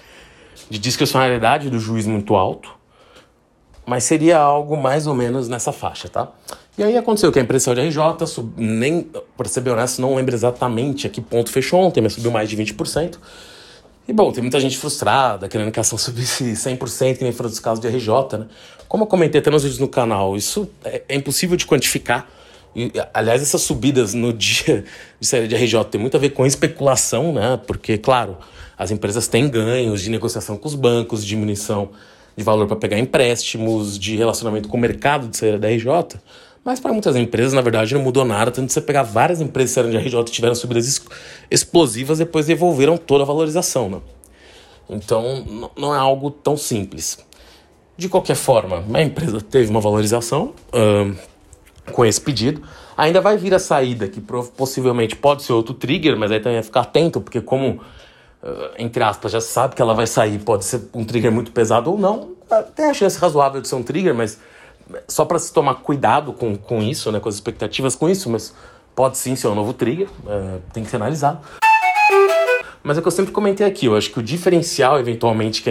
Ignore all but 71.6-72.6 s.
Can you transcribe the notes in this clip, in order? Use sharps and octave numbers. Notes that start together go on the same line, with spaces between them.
A5
F#5
G#5
G4
E5
B4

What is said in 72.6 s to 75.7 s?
Mas é o que eu sempre comentei aqui, eu acho que o diferencial, eventualmente, que